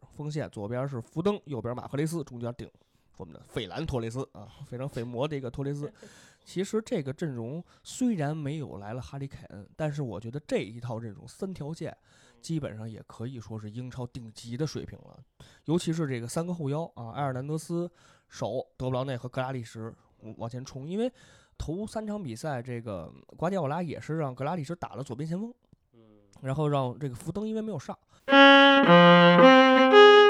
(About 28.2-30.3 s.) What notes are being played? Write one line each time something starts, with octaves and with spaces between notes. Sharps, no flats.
C#4
F3
C4
G#4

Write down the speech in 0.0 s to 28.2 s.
锋线左边是福登，右边马赫雷斯，中间顶我们的费兰托雷斯啊，非常费魔的一个托雷斯。其实这个阵容虽然没有来了哈里凯恩，但是我觉得这一套阵容三条线基本上也可以说是英超顶级的水平了。尤其是这个三个后腰啊，埃尔南德斯、守德布劳内和格拉利什往前冲，因为头三场比赛这个瓜迪奥拉也是让格拉利什打了左边前锋。然后让这个福登因为没有上，